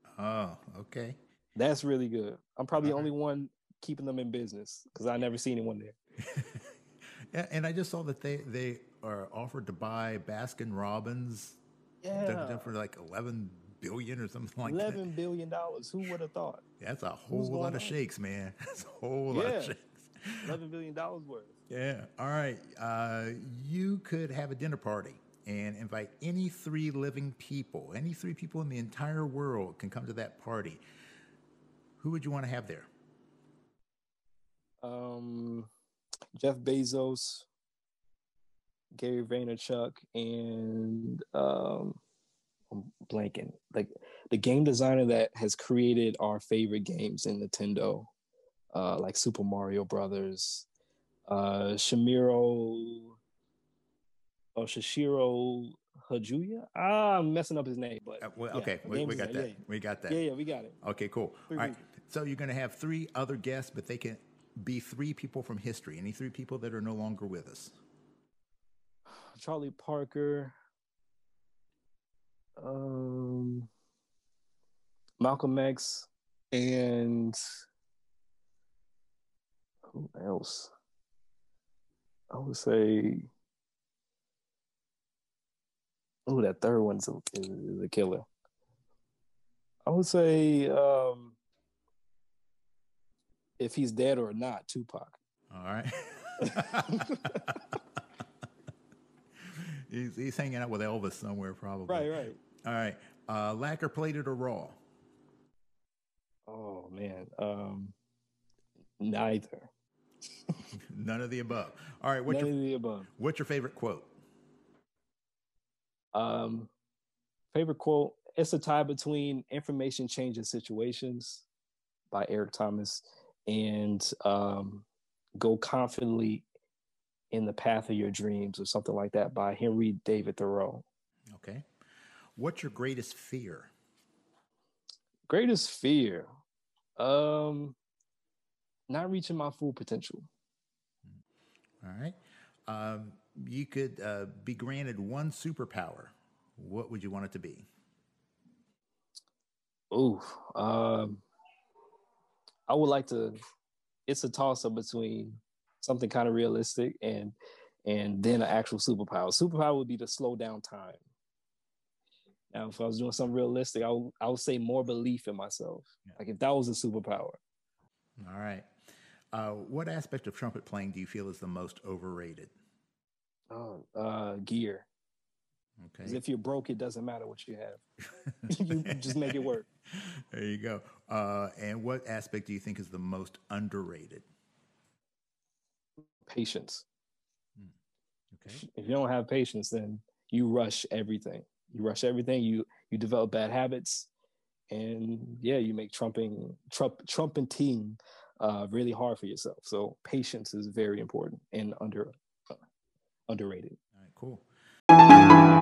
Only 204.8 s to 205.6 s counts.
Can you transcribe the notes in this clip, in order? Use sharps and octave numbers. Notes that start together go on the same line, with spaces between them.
E3 G#5
A5
G2 G#5
E3 B5